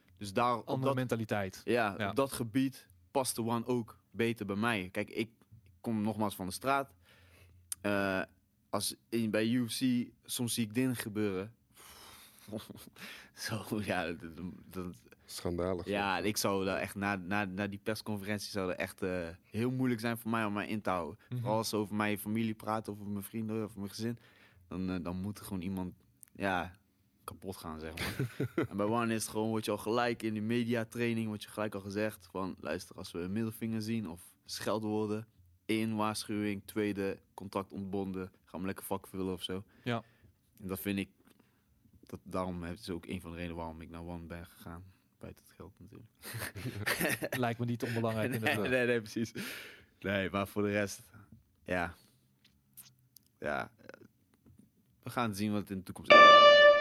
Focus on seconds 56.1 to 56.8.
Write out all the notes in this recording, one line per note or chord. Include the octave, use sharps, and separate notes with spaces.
D5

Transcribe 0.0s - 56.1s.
Dus daar, op Andere dat, mentaliteit. ja, Ja. op dat gebied past de One ook beter bij mij. Kijk, ik, ik kom nogmaals van de straat. Eh, als in, bij UFC, soms zie ik dingen gebeuren. Zo, ja, dat, dat- Schandalig. ja, ik zou daar echt, na, na, na die persconferentie zou dat echt eh, heel moeilijk zijn voor mij om mij in te houden. Mhm. Vooral als ze over mijn familie praten, over mijn vrienden, over mijn gezin. Dan, eh, dan moet er gewoon iemand, ja, kapot gaan, zeg maar. en bij One is het gewoon, wordt je al gelijk in die mediatraining, wordt je gelijk al gezegd van, luister, als we een middelvinger zien of scheldwoorden, één waarschuwing, tweede, contact ontbonden, gaan we lekker vak vullen of zo. Ja. En dat vind ik, dat, daarom is het ook een van de redenen waarom ik naar One ben gegaan. Buiten het geld natuurlijk. Lijkt me niet onbelangrijk nee, inderdaad. nee, nee, precies. Nee, maar voor de rest, ja. Ja, eh, we gaan zien wat in de toekomst.